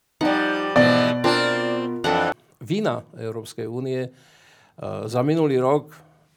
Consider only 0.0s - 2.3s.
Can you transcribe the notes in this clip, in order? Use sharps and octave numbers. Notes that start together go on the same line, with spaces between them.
F3 G3 D#4 F#5
G#2 B2 E3 F3 D5
C4 D4 F4 A#4
F2 E3 D4 A4 F#5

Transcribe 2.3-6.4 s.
vina Európskej únie. E, za minulý rok